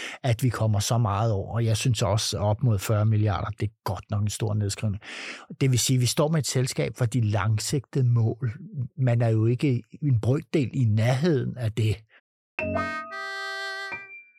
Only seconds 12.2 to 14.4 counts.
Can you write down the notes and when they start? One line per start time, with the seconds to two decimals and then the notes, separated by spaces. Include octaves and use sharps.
12.59 F#1 D#5 E7
12.75 D#4 E5 D#6
13.12 G4
13.92 D7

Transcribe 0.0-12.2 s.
at vi kommer så meget over. Og jeg synes også, op mod 40 milliarder, det er godt nok en stor nedskrivning. Det vil sige, at vi står med et selskab for de langsigtede mål. Man er jo ikke en brøkdel i nærheden af det.